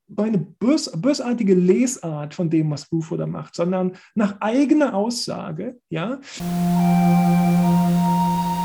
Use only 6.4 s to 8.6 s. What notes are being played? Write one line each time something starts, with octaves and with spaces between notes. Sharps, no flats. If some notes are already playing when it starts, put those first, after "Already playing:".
Already playing: F3
A#5
G5
A#5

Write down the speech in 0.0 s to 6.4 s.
eine bös, bösartige Lesart von dem, was Rufo da macht, sondern nach eigener Aussage, ja,